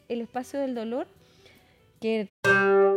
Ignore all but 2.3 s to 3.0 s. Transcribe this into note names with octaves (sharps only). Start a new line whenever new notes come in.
G3